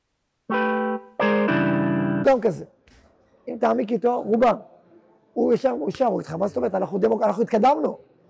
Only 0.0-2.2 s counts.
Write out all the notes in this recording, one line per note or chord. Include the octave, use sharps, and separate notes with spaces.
A3 G4 B4
G#3 G#4 A#4 C5 D5
G2 C#3 E3 G3 D4 E4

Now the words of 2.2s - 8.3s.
גם כזה. אם תעמיק איתו, רובם. הוא ישר, הוא ישר, הוא איתך, מה זאת אומרת? אנחנו דמוק, אנחנו התקדמנו.